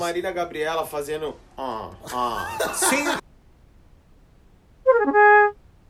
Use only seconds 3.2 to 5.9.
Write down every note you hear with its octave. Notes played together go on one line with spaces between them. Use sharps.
C5
A#4
G#4
C#4
G#4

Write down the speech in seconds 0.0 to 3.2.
Marília Gabriela fazendo. Ah, ah, sem,